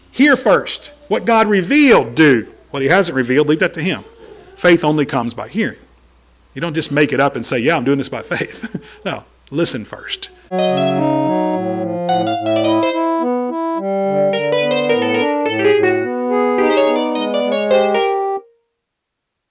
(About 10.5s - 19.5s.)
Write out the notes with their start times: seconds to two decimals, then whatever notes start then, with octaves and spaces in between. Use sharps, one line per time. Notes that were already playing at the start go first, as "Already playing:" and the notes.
Already playing: F#3
10.59 D#5
10.68 C#3
10.77 E5
10.96 D#4
11.24 F#3
11.53 A2
11.80 F3
12.09 A2 F#5
12.27 F5
12.37 A2
12.46 E5
12.56 D5
12.64 E4 D#5
12.83 C5
12.93 E4
13.20 B3
13.49 E4
13.77 G3
14.06 D3
14.33 D3 A#4
14.52 B4
14.62 B3
14.71 C5
14.89 A2 A#4
15.02 A4
15.14 D4 A#4
15.46 A2 A4
15.59 G4
15.65 G#4
15.75 A2
15.83 F#4
16.02 B3
16.30 G#4
16.58 D#4 G4
16.70 C5
16.77 C#5
16.86 B3
16.96 D5
17.15 G#3 D#5
17.34 D5
17.43 G#3
17.52 C#5
17.70 G4 C5
17.94 A#4